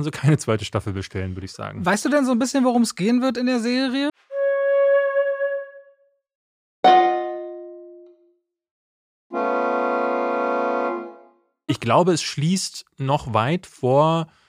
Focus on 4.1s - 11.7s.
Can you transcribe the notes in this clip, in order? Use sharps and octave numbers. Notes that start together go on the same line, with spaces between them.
C#5
F4 D#5 F#5
A3 B3 C#4 F4